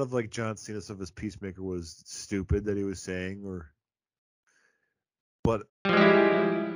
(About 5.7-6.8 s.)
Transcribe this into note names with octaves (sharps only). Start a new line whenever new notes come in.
F3 G3 G#3 E4 G4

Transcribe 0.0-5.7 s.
of like John Cena stuff as Peacemaker was stupid that he was saying, or. But